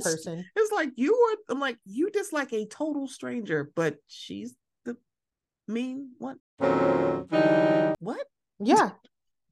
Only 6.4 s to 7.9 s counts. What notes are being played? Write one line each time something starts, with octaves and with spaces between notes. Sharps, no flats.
F2 A#2 D#3 F#3 C4 C#4
D3 E3 F#3 G3 D#4